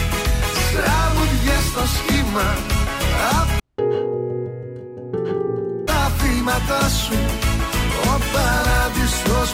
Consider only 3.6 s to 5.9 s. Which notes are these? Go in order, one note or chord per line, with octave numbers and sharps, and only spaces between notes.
B2 G#4 A#4
B2
B2
B2
B2
B2
B2
B2
F3 G4 A4
F3 G4
G#4
A#2
G4
A#2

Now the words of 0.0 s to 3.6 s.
Τραγουδιές στο Απ'